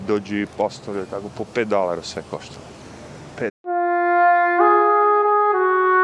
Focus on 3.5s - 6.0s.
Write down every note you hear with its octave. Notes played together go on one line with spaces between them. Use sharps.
F4
G#4
G#4
F#4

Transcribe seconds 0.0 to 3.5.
dođu i postavljaju tako po 5 dolara sve košta. 5